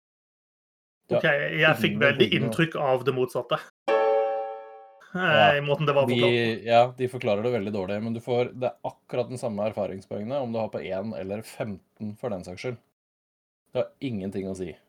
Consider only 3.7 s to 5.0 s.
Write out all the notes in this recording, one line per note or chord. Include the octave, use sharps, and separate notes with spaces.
A4 C#5 G5